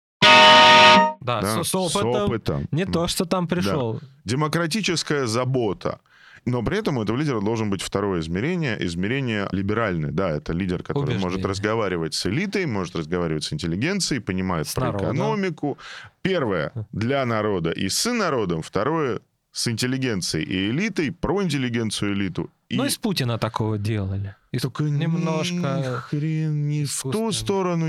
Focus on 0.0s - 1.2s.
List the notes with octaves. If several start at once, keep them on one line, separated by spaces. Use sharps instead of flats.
G#3 B3 F#4 D#5 A#5